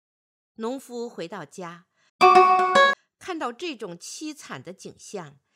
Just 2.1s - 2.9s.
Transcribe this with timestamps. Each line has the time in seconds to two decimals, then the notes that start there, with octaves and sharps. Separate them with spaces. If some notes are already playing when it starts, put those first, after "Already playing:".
2.21 F#4 D6
2.35 F#4
2.59 F#5
2.75 C#5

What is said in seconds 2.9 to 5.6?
看到这种凄惨的景象，